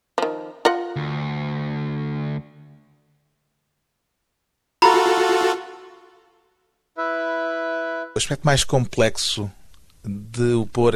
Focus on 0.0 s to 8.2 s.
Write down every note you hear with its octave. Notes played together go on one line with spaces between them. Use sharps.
D#3 F3
F4 D#5 F#5
D2
F4 F#4 A4 A#5 B5
E4 B4 E5